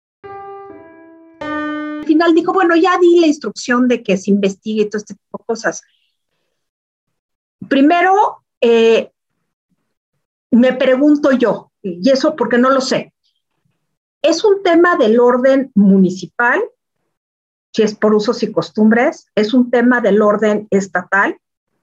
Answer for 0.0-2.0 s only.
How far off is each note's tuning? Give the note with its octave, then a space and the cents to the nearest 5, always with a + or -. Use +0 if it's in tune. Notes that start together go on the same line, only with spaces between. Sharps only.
G4 +15
E4 -10
D4 +40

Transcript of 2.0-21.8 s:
final dijo, bueno, ya di la instrucción de que se investigue y todo este tipo de cosas. Primero, eh, me pregunto yo, y eso porque no lo sé, es un tema del orden municipal, si es por usos y costumbres, es un tema del orden estatal,